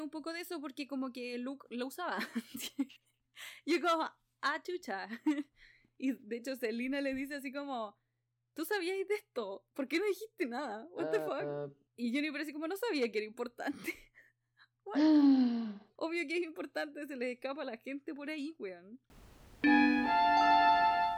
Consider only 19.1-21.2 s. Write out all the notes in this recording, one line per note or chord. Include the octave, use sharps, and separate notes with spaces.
B3 D4 G#5
F5 A5
G5 E6